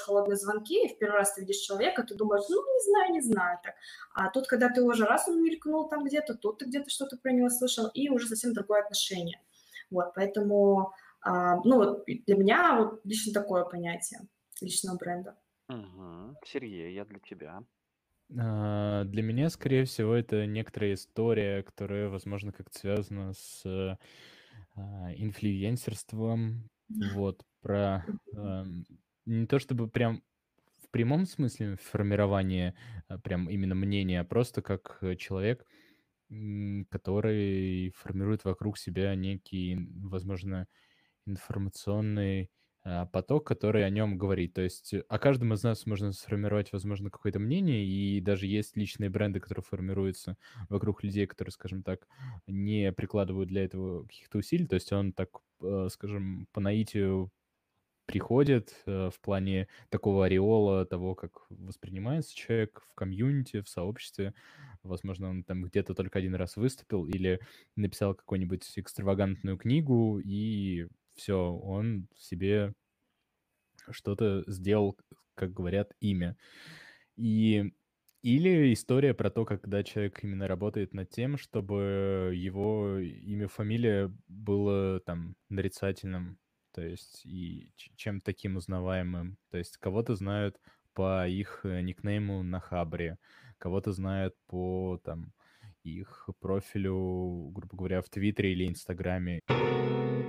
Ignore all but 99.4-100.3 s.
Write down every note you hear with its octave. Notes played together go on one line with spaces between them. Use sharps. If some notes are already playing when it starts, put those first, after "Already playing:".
C3 G#3 B3 F#4 A4 A#4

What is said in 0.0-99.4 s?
холодные звонки, и в первый раз ты видишь человека, ты думаешь, ну, не знаю, не знаю так. А тут, когда ты уже раз он мелькнул там где-то, тут ты где-то что-то про него слышал, и уже совсем другое отношение. Вот, поэтому, ну, вот для меня вот лично такое понятие личного бренда. Угу. Сергей, я для тебя. А, для меня, скорее всего, это некоторая история, которая, возможно, как-то связана с а, инфлюенсерством. Вот, про а, не то чтобы прям в прямом смысле формирование прям именно мнения, а просто как человек, который формирует вокруг себя некий, возможно, информационный поток, который о нем говорит. То есть о каждом из нас можно сформировать, возможно, какое-то мнение, и даже есть личные бренды, которые формируются вокруг людей, которые, скажем так, не прикладывают для этого каких-то усилий. То есть он так, э, скажем, по наитию приходит э, в плане такого ореола, того, как воспринимается человек в комьюнити, в сообществе. Возможно, он там где-то только один раз выступил или написал какую-нибудь экстравагантную книгу, и все, он себе что-то сделал, как говорят, имя. И или история про то, когда человек именно работает над тем, чтобы его имя, фамилия было там нарицательным, то есть и чем таким узнаваемым. То есть кого-то знают по их э, никнейму на Хабре, кого-то знают по там их профилю, грубо говоря, в Твиттере или Инстаграме.